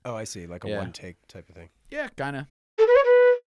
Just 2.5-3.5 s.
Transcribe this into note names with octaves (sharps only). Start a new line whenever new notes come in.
A4
B4
C#5
B4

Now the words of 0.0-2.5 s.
Oh, I see. Like a Yeah. one take type of thing. Yeah, kind of.